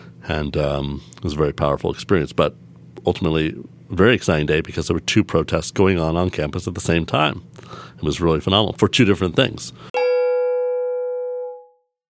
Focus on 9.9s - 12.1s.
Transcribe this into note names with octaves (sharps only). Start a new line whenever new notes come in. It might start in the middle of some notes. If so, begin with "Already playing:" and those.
B4 G#5